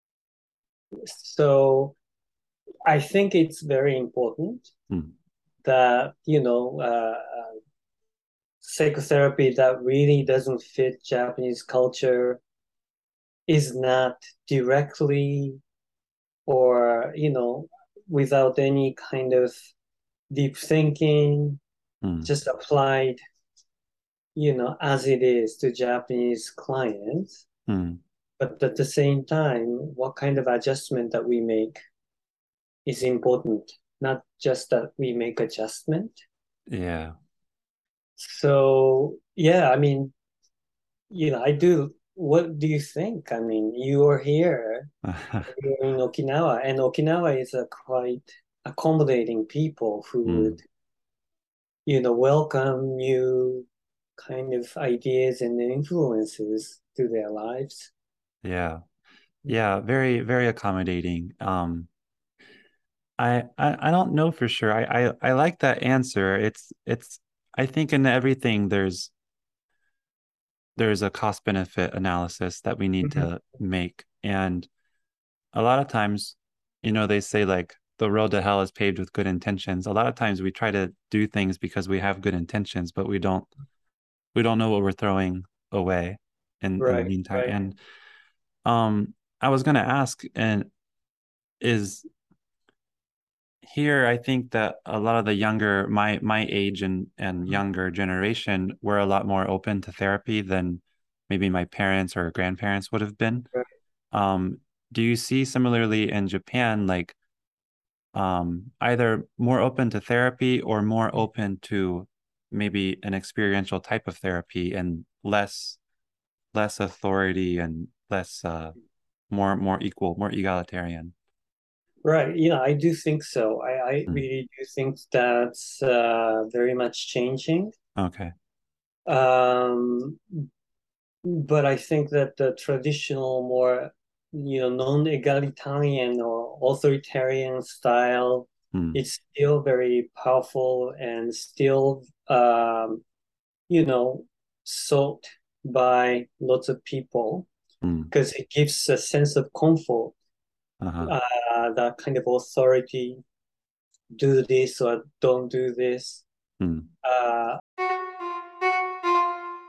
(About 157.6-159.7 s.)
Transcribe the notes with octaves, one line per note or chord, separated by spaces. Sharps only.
F#4
F4
F#4
F4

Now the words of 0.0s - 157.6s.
So I think it's very important Hmm. That you know uh, uh, psychotherapy that really doesn't fit Japanese culture is not directly or you know without any kind of deep thinking Hmm. just applied you know as it is to Japanese clients Hmm. but at the same time what kind of adjustment that we make is important not just that we make adjustment Yeah. so yeah I mean you know I do what do you think I mean you are here you're in Okinawa and Okinawa is a quite accommodating people who Hmm. would you know welcome new kind of ideas and influences to their lives Yeah. Yeah. Very, very accommodating. Um, I, I I don't know for sure. I, I I like that answer. It's it's I think in everything there's there's a cost benefit analysis that we need Mhm. to make. And a lot of times, you know, they say like the road to hell is paved with good intentions. A lot of times we try to do things because we have good intentions, but we don't we don't know what we're throwing away in in the meantime. right And um I was gonna ask, and is here I think that a lot of the younger my my age and and younger generation were a lot more open to therapy than maybe my parents or grandparents would have been. Um, do you see similarly in Japan, like um, either more open to therapy or more open to maybe an experiential type of therapy and less less authority and less uh, more more equal, more egalitarian? Right. Yeah, I do think so. I, I Mm, really do think that's uh, very much changing. okay. Um, but I think that the traditional, more, you know, non-egalitarian or authoritarian style Mm, is still very powerful and still, um, you know, sought by lots of people mm, because it gives a sense of comfort, uh-huh. uh, that kind of authority do this or don't do this. Mm, Uh,